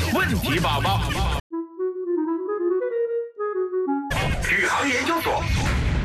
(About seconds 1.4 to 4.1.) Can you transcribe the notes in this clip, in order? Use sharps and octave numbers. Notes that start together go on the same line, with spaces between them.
E4
F#4
F#4
F4
D#4
E4
F#4
G#4
F4
F#4
B4
A#4
A#4
G#4
F#4
F#4
C#4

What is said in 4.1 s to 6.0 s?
宇航研究所。